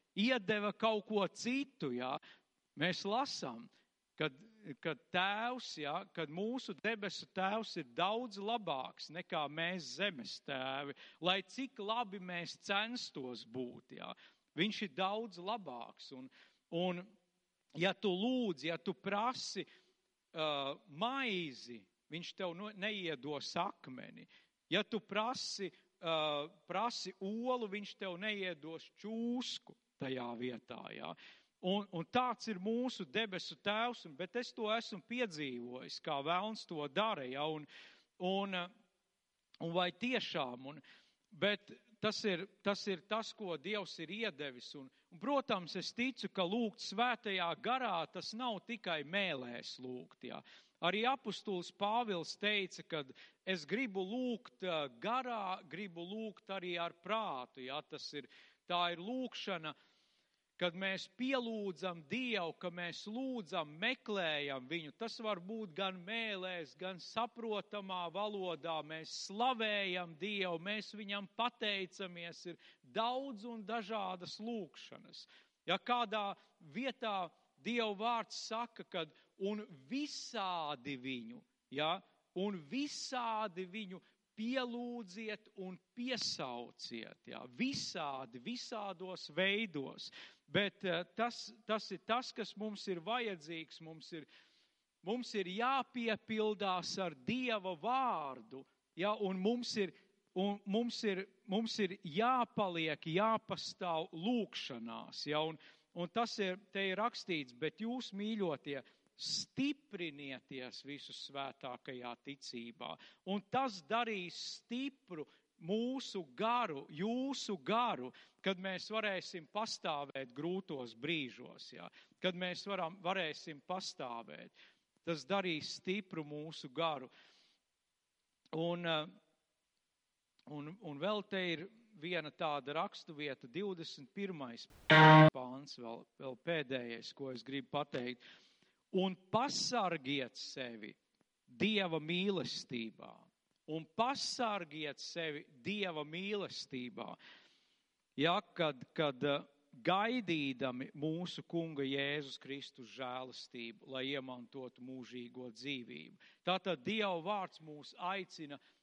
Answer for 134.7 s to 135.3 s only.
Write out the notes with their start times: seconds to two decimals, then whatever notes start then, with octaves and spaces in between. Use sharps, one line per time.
134.91 D#3